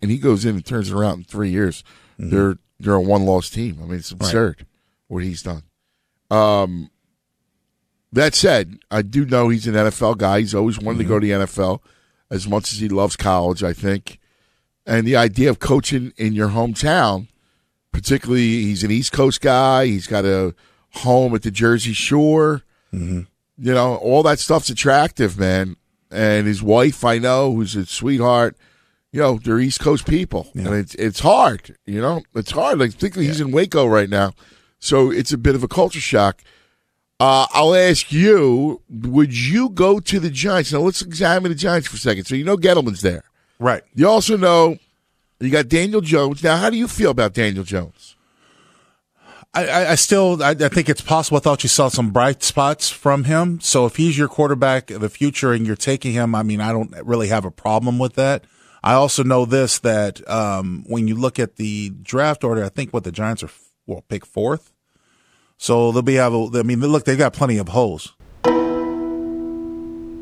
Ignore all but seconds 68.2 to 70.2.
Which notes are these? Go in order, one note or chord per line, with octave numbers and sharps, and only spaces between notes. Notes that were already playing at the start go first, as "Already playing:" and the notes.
B3 D#4 E4 B4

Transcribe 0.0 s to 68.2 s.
and he goes in and turns it around in three years. They're they're a one loss team. I mean, it's absurd what he's done. Um, that said, I do know he's an NFL guy. He's always wanted to go to the NFL as much as he loves college. I think, and the idea of coaching in your hometown, particularly he's an East Coast guy. He's got a home at the Jersey Shore. You know, all that stuff's attractive, man. And his wife, I know, who's a sweetheart. You know, they're East Coast people, and it's it's hard. You know, it's hard. Like, particularly he's in Waco right now, so it's a bit of a culture shock. Uh, I'll ask you: Would you go to the Giants? Now, let's examine the Giants for a second. So you know Gettleman's there, right? You also know you got Daniel Jones. Now, how do you feel about Daniel Jones? I, I, still, I, I think it's possible. I thought you saw some bright spots from him. So if he's your quarterback of the future and you're taking him, I mean, I don't really have a problem with that. I also know this that um, when you look at the draft order, I think what the Giants are will pick fourth. So they'll be able. I mean, look, they've got plenty of holes.